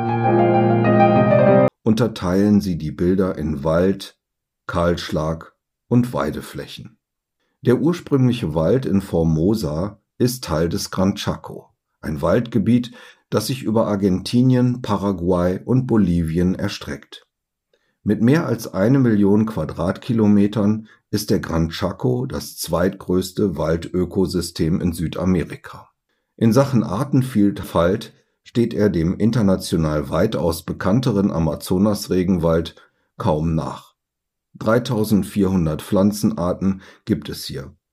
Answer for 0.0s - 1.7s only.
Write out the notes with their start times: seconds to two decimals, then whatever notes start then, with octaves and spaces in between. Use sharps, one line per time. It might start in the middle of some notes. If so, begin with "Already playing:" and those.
Already playing: A#2 G5
0.09 G#5
0.24 F3 G#3 C4 G5
0.39 F5
0.54 A#2 G5
0.70 F5
0.84 F3 G#3 C4 D#5
1.00 G5
1.15 C3 D#5
1.31 D5
1.39 C5
1.46 G3 C4 D5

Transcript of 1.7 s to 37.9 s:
unterteilen sie die Bilder in Wald, Kahlschlag und Weideflächen. Der ursprüngliche Wald in Formosa ist Teil des Gran Chaco, ein Waldgebiet, das sich über Argentinien, Paraguay und Bolivien erstreckt. Mit mehr als eine Million Quadratkilometern ist der Gran Chaco das zweitgrößte Waldökosystem in Südamerika. In Sachen Artenvielfalt steht er dem international weitaus bekannteren Amazonas-Regenwald kaum nach. 3400 Pflanzenarten gibt es hier,